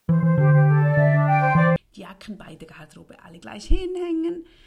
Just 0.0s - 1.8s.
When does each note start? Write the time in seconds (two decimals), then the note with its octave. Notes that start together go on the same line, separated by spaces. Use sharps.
0.09 E3 C5
0.23 E3 C5
0.37 D3 G4
0.53 G4
0.68 A4
0.81 D5
0.96 D3 E5
1.11 D4
1.26 G5
1.41 C5
1.55 E3 D5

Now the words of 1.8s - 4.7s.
Die Jacken bei der Garderobe alle gleich hinhängen.